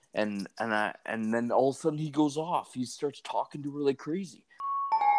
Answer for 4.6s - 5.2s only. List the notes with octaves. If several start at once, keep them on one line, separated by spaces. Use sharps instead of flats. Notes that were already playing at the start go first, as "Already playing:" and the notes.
Already playing: C#6
A5
G#5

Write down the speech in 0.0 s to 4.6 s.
and and I and then all of a sudden he goes off. He starts talking to her like crazy.